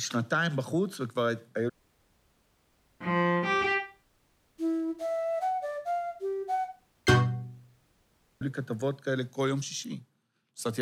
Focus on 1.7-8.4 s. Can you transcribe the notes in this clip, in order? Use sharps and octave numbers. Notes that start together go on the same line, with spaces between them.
F3
G4
E4
E5
F#5
D5
F5
G4
F#5
G2 B2 F#4 G6 C7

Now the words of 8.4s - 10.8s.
לי כתבות כאלה כל יום שישי. נסעתי